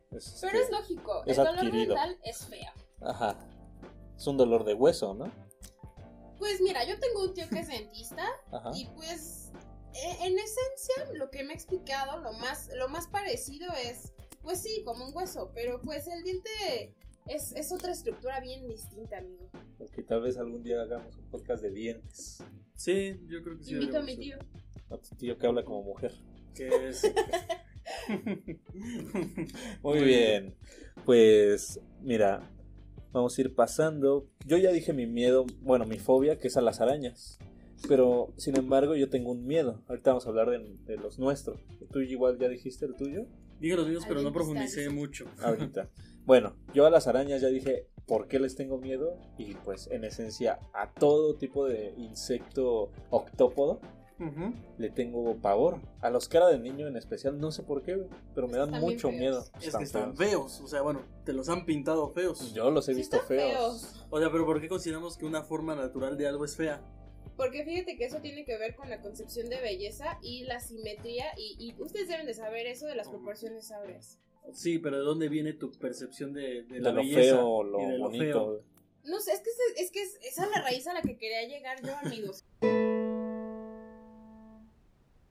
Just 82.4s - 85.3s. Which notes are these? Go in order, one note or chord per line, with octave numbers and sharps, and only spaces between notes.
A3 A4 B4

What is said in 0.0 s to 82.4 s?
Es, Pero es lógico, es el dolor adquirido. dental es feo. Ajá. Es un dolor de hueso, ¿no? Pues mira, yo tengo un tío que es dentista Ajá. y pues e- en esencia lo que me ha explicado, lo más, lo más parecido es, pues sí, como un hueso, pero pues el diente es, es otra estructura bien distinta, amigo. Porque tal vez algún día hagamos un podcast de dientes. Sí, yo creo que sí. Invito a mi tío. A tu tío que habla como mujer. Que es. Muy bien. Pues, mira, Vamos a ir pasando. Yo ya dije mi miedo, bueno, mi fobia, que es a las arañas. Pero, sin embargo, yo tengo un miedo. Ahorita vamos a hablar de, de los nuestros. ¿Tú igual ya dijiste el tuyo? Dije los míos, pero no profundicé distancia. mucho. Ahorita. bueno, yo a las arañas ya dije por qué les tengo miedo. Y pues, en esencia, a todo tipo de insecto octópodo le tengo pavor. A los cara de niño en especial, no sé por qué, pero me dan Están mucho feos. miedo. Es que están feos. O sea, bueno, te los han pintado feos. Yo los he Sí visto están feos. O sea, pero ¿por qué consideramos que una forma natural de algo es fea? Porque fíjate que eso tiene que ver con la concepción de belleza y la simetría. Y, y ustedes deben de saber eso de las proporciones áureas. Sí, pero ¿de dónde viene tu percepción de, de De la lo belleza feo, lo y de lo bonito. feo? No sé, es que, es, es que es, esa es la raíz a la que quería llegar yo, amigos.